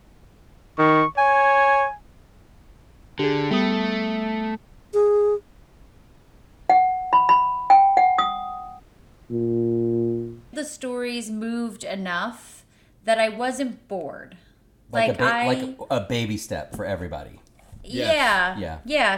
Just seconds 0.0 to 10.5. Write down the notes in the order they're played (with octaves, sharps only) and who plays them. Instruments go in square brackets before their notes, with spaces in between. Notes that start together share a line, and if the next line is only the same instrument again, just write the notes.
[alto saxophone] D#3 [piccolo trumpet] C#6
[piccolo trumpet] C#5 [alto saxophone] G#5
[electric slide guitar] D3 [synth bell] G4 G#4
[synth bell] G3 B3 D#6 [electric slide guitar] A3
[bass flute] G#4
[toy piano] F#5
B5
B5
G5
F#5
D#6
[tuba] A#2